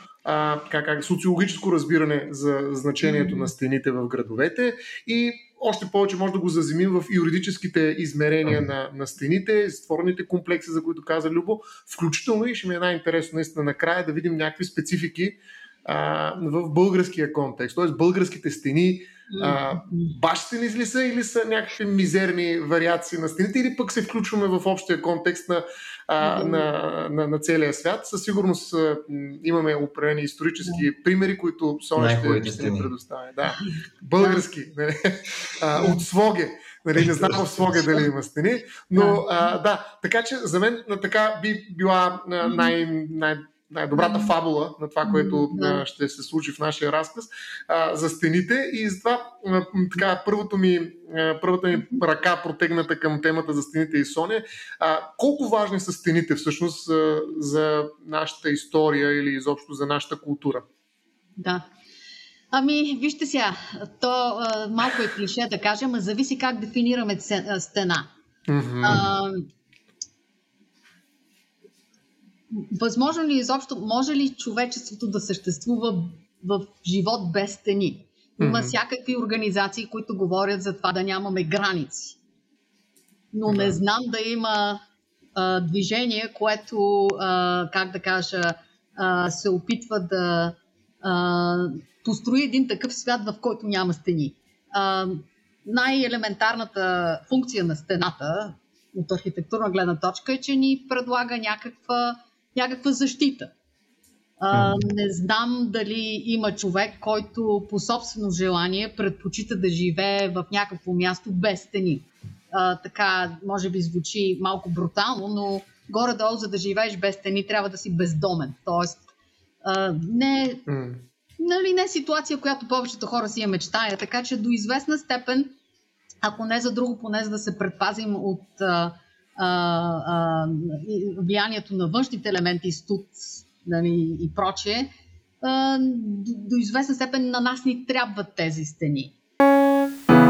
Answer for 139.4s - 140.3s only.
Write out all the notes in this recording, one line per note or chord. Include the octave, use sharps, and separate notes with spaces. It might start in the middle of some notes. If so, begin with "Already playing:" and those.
Already playing: C#4
C#3 E3 B3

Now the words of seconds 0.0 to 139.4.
а, как, как, социологическо разбиране за значението на стените в градовете и още повече може да го заземим в юридическите измерения на, на стените, затворните комплекси, за които каза Любо, включително и ще ми е най-интересно наистина накрая да видим някакви специфики а, в българския контекст. Т.е. българските стени а, баш стени ли са или са някакви мизерни вариации на стените или пък се включваме в общия контекст на, а, на, на, на целия свят. Със сигурност а, имаме определени исторически примери, които Соня ще, ще ни предоставя. Да. Български. Нали? а, от Своге. Нали, не знам в Своге дали има стени, но а, да, така че за мен така би била най- най- най-добрата фабула на това, което а, ще се случи в нашия разказ а, за стените и затова а, така, първото ми, а, първата ми ръка протегната към темата за стените и Соня. А, колко важни са стените всъщност а, за нашата история или изобщо за нашата култура? Да. Ами, вижте сега, то а, малко е клише да кажем, а зависи как дефинираме стена. Mm-hmm. А, възможно ли изобщо, може ли човечеството да съществува в живот без стени? Има mm-hmm. всякакви организации, които говорят за това да нямаме граници. Но не знам да има а, движение, което, а, как да кажа, а, се опитва да а, построи един такъв свят, в който няма стени. А, най-елементарната функция на стената от архитектурна гледна точка е, че ни предлага някаква, някаква защита. А, не знам дали има човек, който по собствено желание предпочита да живее в някакво място без стени. А, така, може би звучи малко брутално, но горе-долу, за да живееш без стени, трябва да си бездомен. Тоест, а, не, нали, не е ситуация, която повечето хора си я мечтая. Така че до известна степен, ако не за друго, поне за да се предпазим от а, влиянието на външните елементи, студ нали, и прочее, а, до, до известна степен на нас ни трябват тези стени.